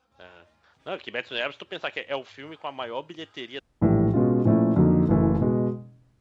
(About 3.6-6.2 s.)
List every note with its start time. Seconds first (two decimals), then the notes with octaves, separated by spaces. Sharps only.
3.81 A#1 A2 E3 G3
4.14 B2 G#3 C#4 F4
4.45 A#2 F3 A3 C#4 E4
4.76 F2 D3 F#3 A#3 D#4
5.09 F#1 F#2 C#3 E3 A3
5.41 B2 G#3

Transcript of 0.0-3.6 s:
É. Não, Kimetsu no Yaiba, se tu pensar que é o filme com a maior bilheteria